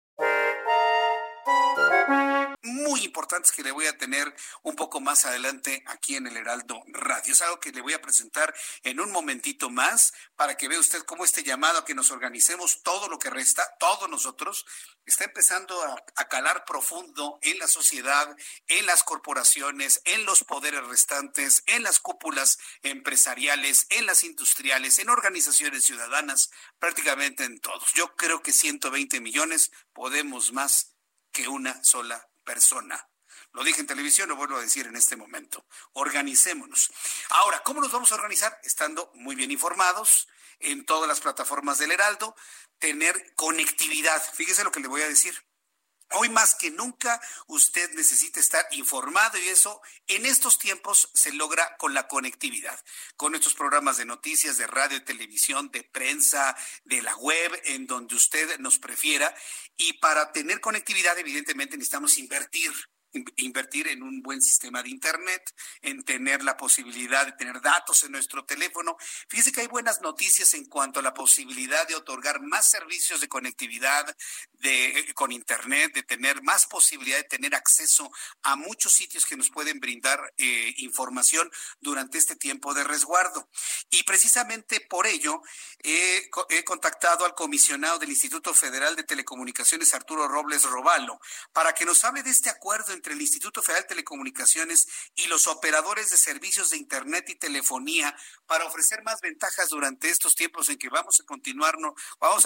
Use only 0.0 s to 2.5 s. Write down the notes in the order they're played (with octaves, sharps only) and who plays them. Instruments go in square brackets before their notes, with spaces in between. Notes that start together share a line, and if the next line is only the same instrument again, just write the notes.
[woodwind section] D#3 G#4 A#4 C5 D5
A4 D#5 F5 A#5
C4 C#4 B5
D2 F6
F4 G4 C#5 F#5
C#4